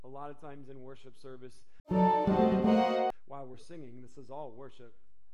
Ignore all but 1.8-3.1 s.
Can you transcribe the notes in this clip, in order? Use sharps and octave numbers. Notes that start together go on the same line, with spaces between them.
F#3 D#4 A4 D5
G3 C4 F#4 C5 D#5 A5
A3
G3
A3 A#3 F#4 C5 D#5 F#5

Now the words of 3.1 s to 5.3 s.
while we're singing, this is all worship.